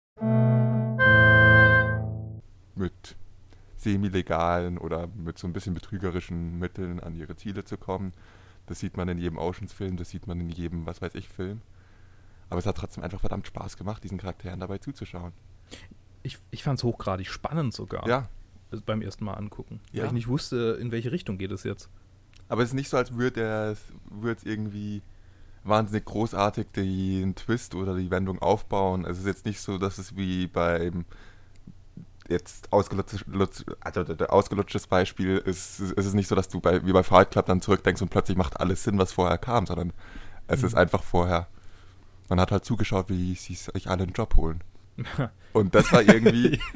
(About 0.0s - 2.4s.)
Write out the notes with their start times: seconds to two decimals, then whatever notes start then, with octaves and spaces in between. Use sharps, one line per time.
0.20 B2 A3
1.00 E2 A2 C5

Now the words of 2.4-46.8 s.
mit semi-legalen oder mit so ein bisschen betrügerischen Mitteln an ihre Ziele zu kommen. Das sieht man in jedem Oceans-Film, das sieht man in jedem, was weiß ich, Film. Aber es hat trotzdem einfach verdammt Spaß gemacht, diesen Charakteren dabei zuzuschauen. Ich, ich fand es hochgradig spannend sogar. Ja. Beim ersten Mal angucken. Ja. Weil ich nicht wusste, in welche Richtung geht es jetzt. Aber es ist nicht so, als würde es irgendwie wahnsinnig großartig den Twist oder die Wendung aufbauen. Es ist jetzt nicht so, dass es wie beim jetzt ausgelutsch, also ausgelutschtes Beispiel ist, ist es nicht so, dass du bei, wie bei Fight Club dann zurückdenkst und plötzlich macht alles Sinn, was vorher kam, sondern es mhm. ist einfach vorher. Man hat halt zugeschaut, wie sie sich alle einen Job holen. und das war irgendwie,